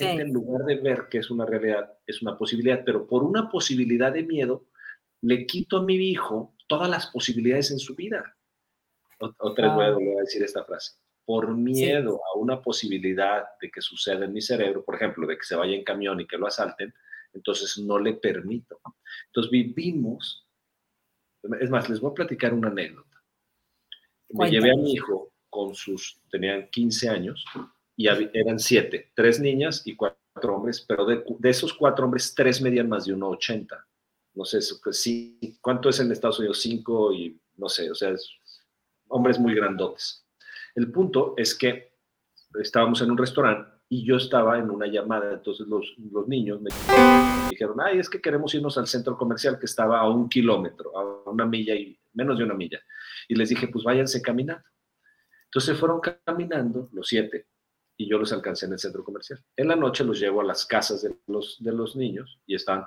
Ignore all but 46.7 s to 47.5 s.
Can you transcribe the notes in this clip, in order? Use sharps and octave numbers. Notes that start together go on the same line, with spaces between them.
B3 G4 C5